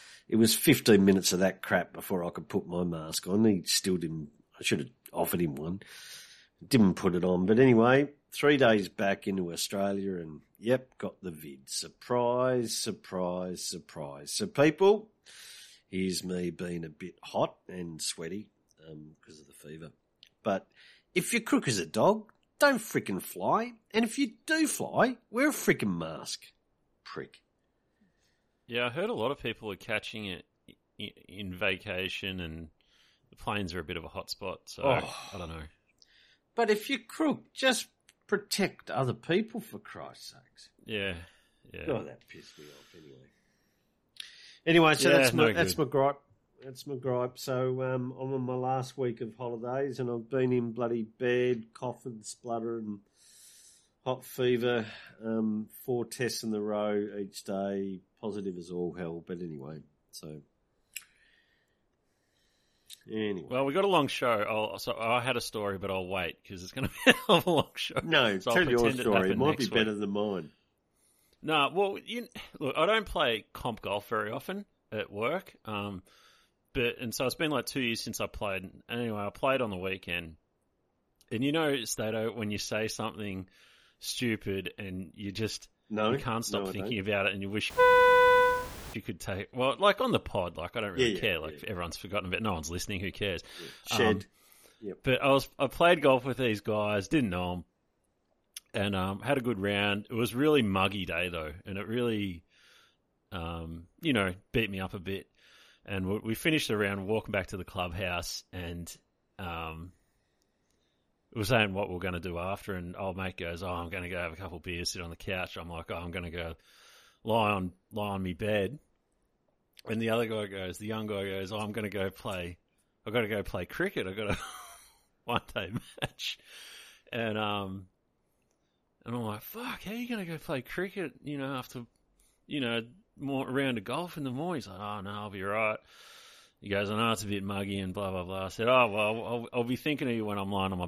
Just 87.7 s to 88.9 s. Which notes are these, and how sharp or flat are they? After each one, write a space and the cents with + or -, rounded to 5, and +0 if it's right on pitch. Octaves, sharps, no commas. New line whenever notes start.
B4 +15